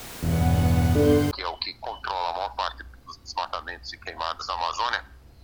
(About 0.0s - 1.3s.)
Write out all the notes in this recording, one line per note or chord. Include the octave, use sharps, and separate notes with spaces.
E1 E2 G2 B3 F#5
D3 C6 G6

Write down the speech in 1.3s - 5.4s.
que é o que controla a maior parte dos desmatamentos e queimadas na Amazônia,